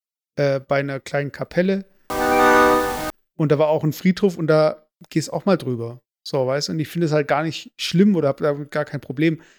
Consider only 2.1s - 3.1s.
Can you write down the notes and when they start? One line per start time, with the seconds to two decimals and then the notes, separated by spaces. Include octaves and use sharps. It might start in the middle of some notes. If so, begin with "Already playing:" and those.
Already playing: B3 D#4 G4
2.20 F#5 A5
2.31 G5
2.39 F#5 A5
2.95 D#4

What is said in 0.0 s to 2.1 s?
äh, bei einer kleinen Kapelle